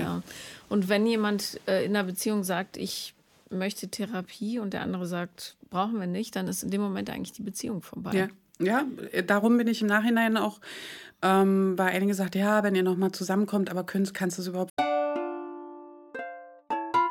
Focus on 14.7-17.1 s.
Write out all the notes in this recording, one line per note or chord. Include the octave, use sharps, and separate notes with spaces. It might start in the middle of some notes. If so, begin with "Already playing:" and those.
D4 F#5
F4
C5 F5
E4 C#5 A5
F4 B5